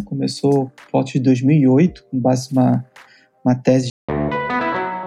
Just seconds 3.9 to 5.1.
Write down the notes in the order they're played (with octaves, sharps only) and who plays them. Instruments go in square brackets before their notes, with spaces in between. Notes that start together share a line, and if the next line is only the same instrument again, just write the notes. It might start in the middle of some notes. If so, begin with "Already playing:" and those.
[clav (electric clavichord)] D2
B4
B3
E4
F#3